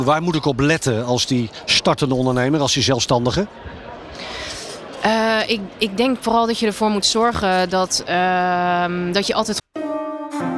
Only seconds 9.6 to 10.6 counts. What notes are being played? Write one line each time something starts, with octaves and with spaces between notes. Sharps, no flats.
D4 D#4
D4
F3 C4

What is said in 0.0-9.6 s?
Waar moet ik op letten als die startende ondernemer, als die zelfstandige? Uh, ik, ik, denk vooral dat je ervoor moet zorgen dat, uh, dat je altijd